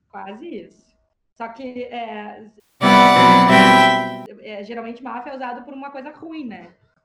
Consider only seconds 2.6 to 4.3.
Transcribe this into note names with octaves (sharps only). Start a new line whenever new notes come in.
C3 G3 B3 E4 D5 F#5
B2 F#3 C4 E4
B2 G3 C4 E4 E5 G5